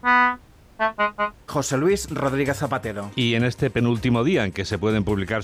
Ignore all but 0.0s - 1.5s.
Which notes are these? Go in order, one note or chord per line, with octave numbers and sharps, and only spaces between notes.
B3
A3
G#3
G#3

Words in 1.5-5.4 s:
José Luis Rodríguez Zapatero. Y en este penúltimo día en que se pueden publicar